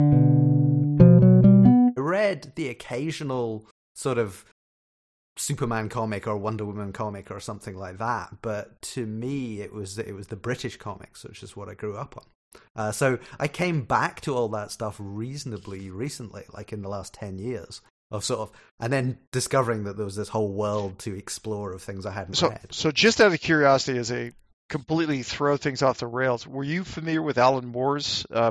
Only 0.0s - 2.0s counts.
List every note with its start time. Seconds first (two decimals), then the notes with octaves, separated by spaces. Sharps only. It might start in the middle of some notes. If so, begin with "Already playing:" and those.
Already playing: D3
0.12 B2
1.00 B2 F3
1.22 F#3
1.44 G3
1.65 B3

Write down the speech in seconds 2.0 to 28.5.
read the occasional sort of Superman comic or Wonder Woman comic or something like that. But to me, it was it was the British comics, which is what I grew up on. Uh, so I came back to all that stuff reasonably recently, like in the last ten years, of sort of, and then discovering that there was this whole world to explore of things I hadn't so, read. So, just out of curiosity, as a completely throw things off the rails, were you familiar with Alan Moore's uh,